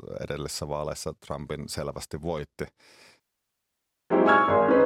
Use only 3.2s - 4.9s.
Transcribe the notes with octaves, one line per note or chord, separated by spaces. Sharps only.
F#3 G#3 C4 D#4 E4 G4
G#5 C#6 E6 F6 G#6
G#1 G#4 C6
C#4 D#4 B4 C5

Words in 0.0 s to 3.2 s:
edellisessä vaaleissa Trumpin selvästi voitti,